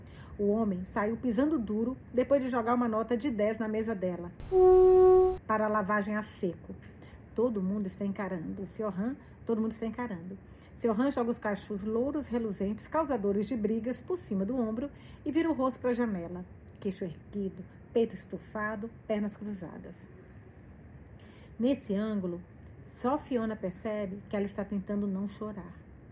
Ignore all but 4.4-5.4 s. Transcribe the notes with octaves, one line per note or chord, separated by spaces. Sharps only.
F#4